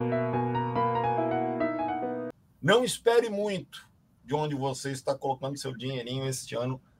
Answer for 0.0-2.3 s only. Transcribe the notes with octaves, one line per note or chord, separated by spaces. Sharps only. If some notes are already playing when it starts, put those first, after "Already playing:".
Already playing: B2 A#3
E5
B2 G#5
A#5
A#3 B5
A#5
G#5
E4
F#5
D#4 E5
G#5
F#5
B3